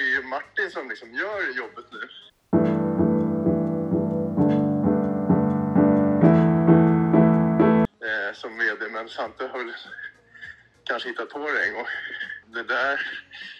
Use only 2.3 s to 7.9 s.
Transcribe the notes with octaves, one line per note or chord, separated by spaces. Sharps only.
G2 E3 A3
G2 E3 A3
G2 E3 A3
G2 E3 A3
G2 D3 A3 D4
G2 D3 A3 D4
G2 D3 A3 D4
G2 D3 A3 D4
E2 E3 A3 E4
E2 E3 A3 E4
E2 E3 A3 E4
E3 A3 E4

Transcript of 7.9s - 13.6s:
eh, som vd, men Svante har väl kanske hittat på det en gång. Det där